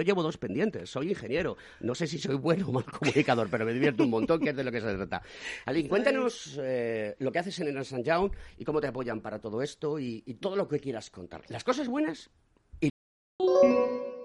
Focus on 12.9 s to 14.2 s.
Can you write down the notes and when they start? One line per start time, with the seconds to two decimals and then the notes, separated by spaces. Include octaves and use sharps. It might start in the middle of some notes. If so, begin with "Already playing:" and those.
13.40 F#4
13.47 C5
13.55 C#5
13.63 B3
13.70 B4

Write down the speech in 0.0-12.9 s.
llevo dos pendientes, soy ingeniero. No sé si soy bueno o mal comunicador, pero me divierto un montón, que es de lo que se trata. Alin, cuéntanos eh, lo que haces en Ernst Young y cómo te apoyan para todo esto y, y todo lo que quieras contar. Las cosas buenas y